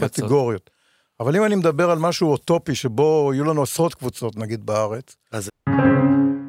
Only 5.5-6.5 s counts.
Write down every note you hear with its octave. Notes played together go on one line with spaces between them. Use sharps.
C#3
C#4
C4
C#3